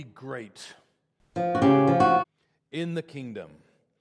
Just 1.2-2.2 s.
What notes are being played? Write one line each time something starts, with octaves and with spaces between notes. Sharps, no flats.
F3
F#4
C#3 G4
F3
F#4